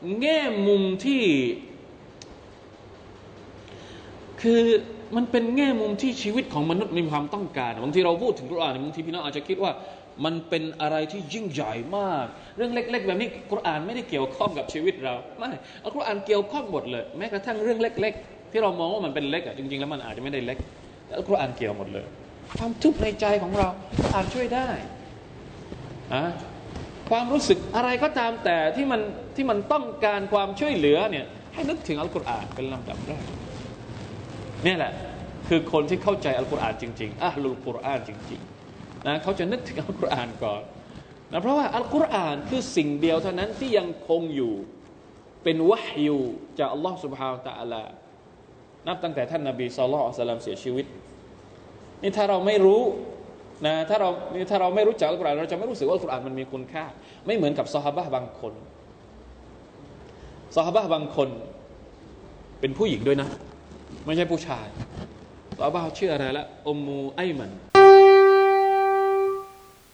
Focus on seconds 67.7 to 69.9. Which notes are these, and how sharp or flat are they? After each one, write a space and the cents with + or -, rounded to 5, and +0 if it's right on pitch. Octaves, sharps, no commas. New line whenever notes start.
G4 -15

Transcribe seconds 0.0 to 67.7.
แง่มุมที่คือมันเป็นแง่มุมที่ชีวิตของมนุษย์มีความต้องการบางทีเราพูดถึงกุรอานบางทีพี่น้องอาจจะคิดว่ามันเป็นอะไรที่ยิ่งใหญ่มากเรื่องเล็ก ๆ แบบนี้กุรอานไม่ได้เกี่ยวข้องกับชีวิตเราไม่อัลกุรอานเกี่ยวข้องหมดเลย แม้กระทั่งเรื่องเล็ก ๆ ที่เรามองว่ามันเป็นเล็กอะจริง ๆ แล้วมันอาจจะไม่ได้เล็กแอัลกุรอานเกี่ยวหมดเลยความทุกข์ในใจของเราอัานช่วยได้อะความรู้สึกอะไรก็ตามแต่ที่มันที่มันต้องการความช่วยเหลือเนี่ยให้นึกถึงอัลกุรอานเป็นลำดับแรกนี่แหละคือคนที่เข้าใจอัลกุรอานจริงๆอัลลุลกุรอานจริงๆนะเขาจะนึกถึงอัลกุรอานก่อนนะเพราะว่าอัลกุรอานคือสิ่งเดียวเท่านั้นที่ยังคงอยู่เป็นวะฮยูจากอัลลอฮ์สุบฮาวตะอัลานับตั้งแต่ท่านนาบีสุลต่านเสียชีวิตนี่ถ้าเราไม่รู้นะถ้าเราถ้าเราไม่รู้จักอัลกุรอานเราจะไม่รู้สึกว่าอัลกุรอานมันมีคุณค่าไม่เหมือนกับซอฮาบะบางคนซอฮาบะบางคนเป็นผู้หญิงด้วยนะไม่ใช่ผู้ชายซอฮาบะชื่ออะไรละอมมูไอมัน